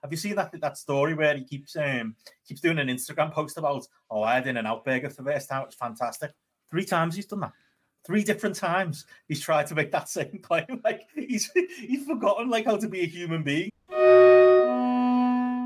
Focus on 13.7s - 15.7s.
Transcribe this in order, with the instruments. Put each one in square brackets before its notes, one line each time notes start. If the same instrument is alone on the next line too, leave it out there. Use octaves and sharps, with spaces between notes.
[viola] F#4 D#5
B3